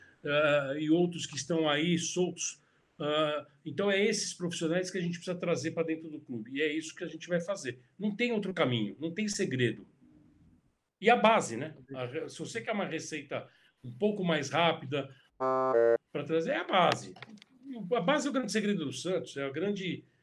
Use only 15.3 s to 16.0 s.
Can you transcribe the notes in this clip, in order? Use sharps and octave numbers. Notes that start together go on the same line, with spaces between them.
C3
A#2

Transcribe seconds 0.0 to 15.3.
uh, e outros que estão aí soltos Uh, então, é esses profissionais que a gente precisa trazer para dentro do clube. E é isso que a gente vai fazer. Não tem outro caminho, não tem segredo. E a base, né? A, se você quer uma receita um pouco mais rápida